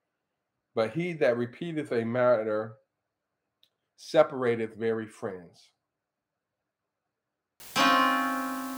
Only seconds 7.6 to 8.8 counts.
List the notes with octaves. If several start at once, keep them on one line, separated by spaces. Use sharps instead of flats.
C4 C#4 D#4 F4